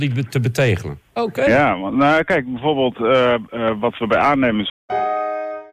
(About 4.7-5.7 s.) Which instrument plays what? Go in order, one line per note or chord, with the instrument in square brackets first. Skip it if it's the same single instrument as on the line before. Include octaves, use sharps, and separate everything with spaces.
[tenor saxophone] D#4 [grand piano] G#4 D#5 F#5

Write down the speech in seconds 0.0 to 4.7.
die te betegelen. Oké. ja want, nou, kijk, bijvoorbeeld eh, eh, wat we bij aannemers